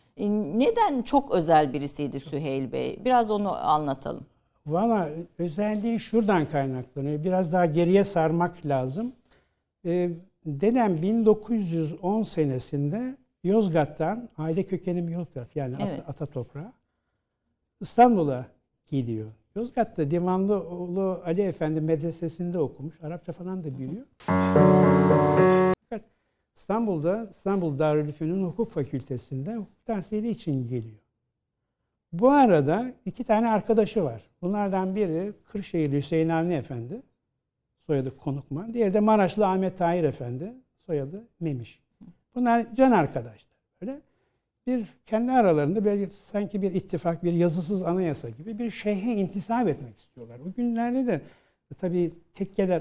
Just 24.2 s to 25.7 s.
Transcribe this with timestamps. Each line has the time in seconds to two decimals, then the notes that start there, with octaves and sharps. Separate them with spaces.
24.28 F#2
24.55 D3 F#3
24.83 F#2
25.10 D3 F#3
25.37 F#3